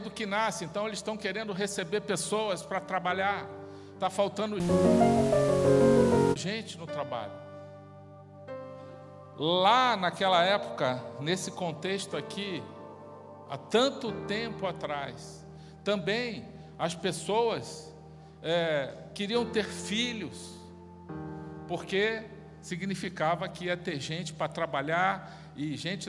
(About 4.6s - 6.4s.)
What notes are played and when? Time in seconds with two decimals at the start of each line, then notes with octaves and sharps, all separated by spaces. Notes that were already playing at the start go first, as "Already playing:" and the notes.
Already playing: F3
4.69 F#2 C#5
4.84 A#3 D#5
5.00 C#3 F5
5.16 C#3 E5
5.32 C#3 D5
5.48 F#2 C#5
5.64 C#3 C5
5.80 A#3 C5
5.96 F#2 B4
6.12 C#3 A#4